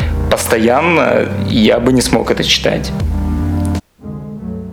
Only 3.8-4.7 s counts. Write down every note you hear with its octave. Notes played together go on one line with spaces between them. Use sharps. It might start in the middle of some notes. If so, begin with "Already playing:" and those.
C2 F2 D3 G#3
C#2 G2 F#3 A3